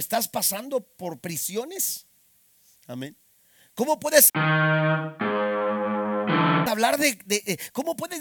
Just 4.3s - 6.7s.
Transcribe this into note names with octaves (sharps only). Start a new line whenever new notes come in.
D#3
G#2
D3 E3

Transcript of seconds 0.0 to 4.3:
estás pasando por prisiones? Amén. ¿Cómo puedes